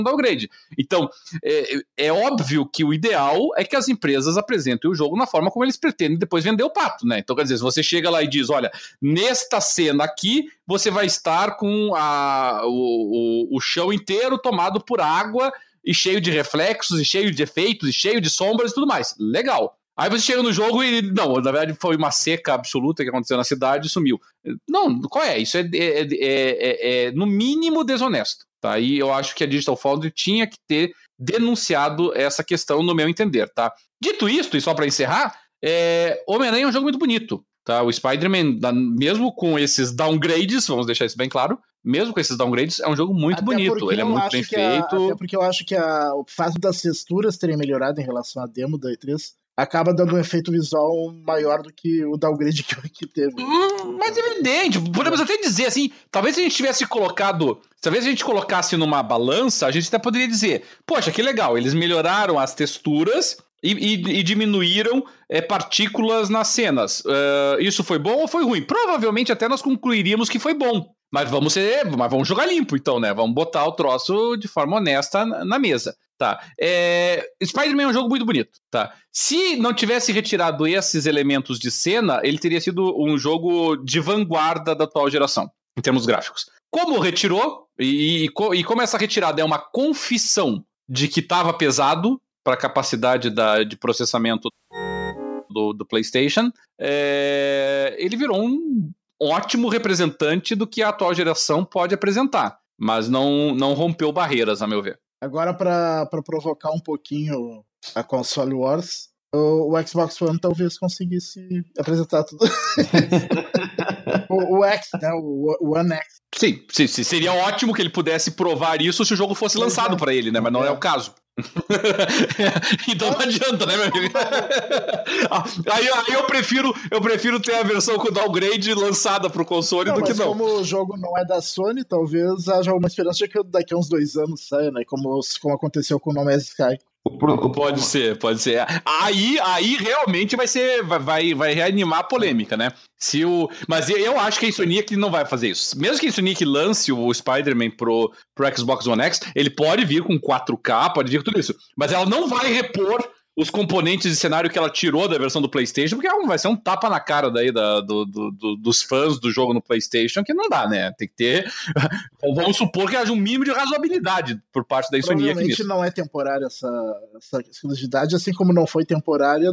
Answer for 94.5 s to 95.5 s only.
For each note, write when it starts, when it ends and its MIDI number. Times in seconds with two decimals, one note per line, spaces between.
94.73 95.10 38
94.73 95.10 54
94.73 95.10 66
94.73 95.10 68
94.73 95.10 70
94.73 95.10 94
95.14 95.38 60
95.14 95.38 62
95.14 95.38 68